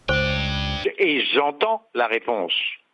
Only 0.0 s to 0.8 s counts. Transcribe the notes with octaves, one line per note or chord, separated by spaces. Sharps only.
C#2 D4 C5 G5